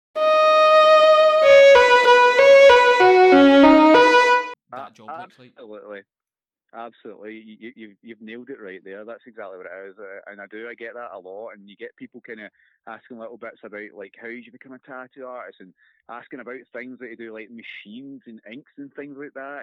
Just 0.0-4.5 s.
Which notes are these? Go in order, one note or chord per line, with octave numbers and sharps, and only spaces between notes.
D#5
C#5
B4
B4
C#5
B4
F#4
C#4
D#4
B4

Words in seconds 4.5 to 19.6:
that uh, job looks like? Absolutely. Absolutely, you, you've you've nailed it right there. That's exactly what it is, uh, and I do. I get that a lot, and you get people kind of asking little bits about like how you become a tattoo artist, and asking about things that you do, like machines and inks and things like that.